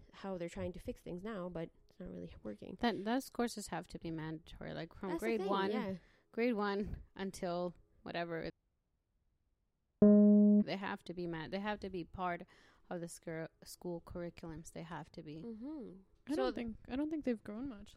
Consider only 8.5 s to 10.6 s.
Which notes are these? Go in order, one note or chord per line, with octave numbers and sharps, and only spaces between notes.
G#3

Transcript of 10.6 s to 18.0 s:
They have to be man. They have to be part of the school school curriculums. They have to be. mm-hmm. I don't think I don't think they've grown much.